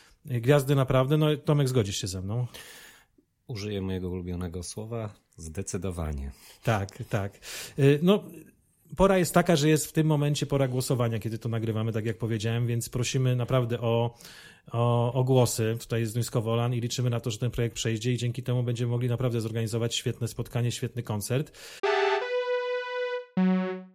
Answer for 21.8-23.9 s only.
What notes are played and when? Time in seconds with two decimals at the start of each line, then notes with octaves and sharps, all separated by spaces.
21.83 G4 G#4 E5 F#5 A5
22.21 B4
23.37 F#3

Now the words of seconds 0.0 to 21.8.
Gwiazdy naprawdę, no Tomek zgodzisz się ze mną. Użyję mojego ulubionego słowa zdecydowanie. Tak, tak. Y, No, pora jest taka, że jest w tym momencie pora głosowania, kiedy to nagrywamy, tak jak powiedziałem, więc prosimy naprawdę o, o, o głosy tutaj z Duńsko-Wolan i liczymy na to, że ten projekt przejdzie i dzięki temu będziemy mogli naprawdę zorganizować świetne spotkanie, świetny koncert.